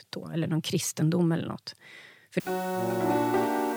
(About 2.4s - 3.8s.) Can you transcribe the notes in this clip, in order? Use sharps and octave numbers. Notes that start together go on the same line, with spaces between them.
F#3 F#4
A#2
F#4
D4 E4
F#4
A#3 G4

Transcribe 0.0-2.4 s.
då, eller någon kristendom eller något. För